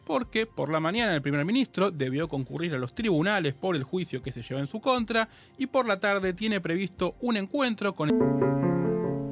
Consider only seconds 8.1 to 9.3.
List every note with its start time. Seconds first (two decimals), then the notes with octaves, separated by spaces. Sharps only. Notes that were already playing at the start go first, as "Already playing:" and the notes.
Already playing: A3 B3
8.20 C#3
8.42 C#3
8.63 F3
8.84 A3
9.04 C#3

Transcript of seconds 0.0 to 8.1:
Porque por la mañana el primer ministro debió concurrir a los tribunales por el juicio que se lleva en su contra y por la tarde tiene previsto un encuentro con